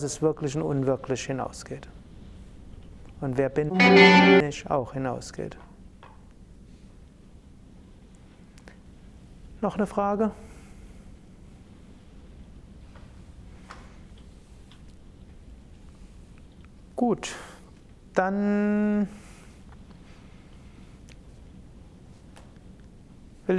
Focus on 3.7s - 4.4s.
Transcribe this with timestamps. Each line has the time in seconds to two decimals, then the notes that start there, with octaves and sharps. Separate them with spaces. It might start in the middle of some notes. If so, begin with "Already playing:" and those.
Already playing: F#3
3.80 B3 C#4
3.84 G4
3.96 F#3 D4
4.14 C#4 G4